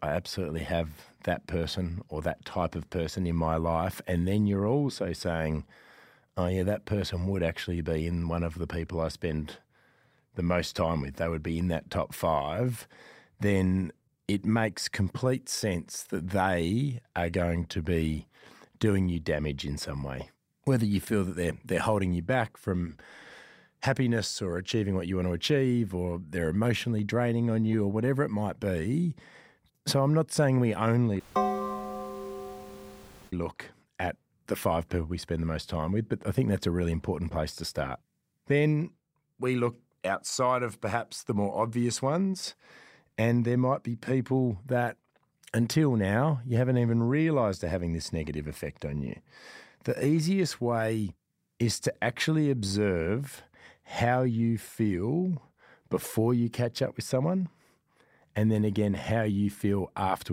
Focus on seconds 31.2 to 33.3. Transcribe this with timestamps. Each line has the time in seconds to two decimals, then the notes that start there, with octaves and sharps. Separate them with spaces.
31.36 G#3 G4 C5 F#5 C6 D6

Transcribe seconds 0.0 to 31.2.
I absolutely have that person or that type of person in my life. And then you're also saying, oh, yeah, that person would actually be in one of the people I spend the most time with. They would be in that top five. Then it makes complete sense that they are going to be doing you damage in some way. Whether you feel that they're they're holding you back from happiness or achieving what you want to achieve, or they're emotionally draining on you, or whatever it might be. So I'm not saying we only